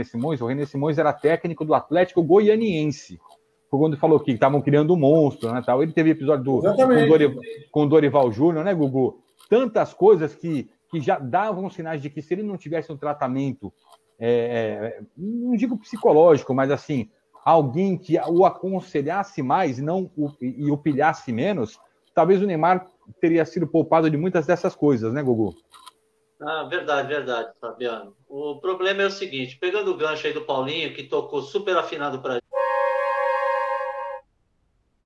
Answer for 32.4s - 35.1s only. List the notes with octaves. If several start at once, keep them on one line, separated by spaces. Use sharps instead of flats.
C5 C#5 G#5 A#5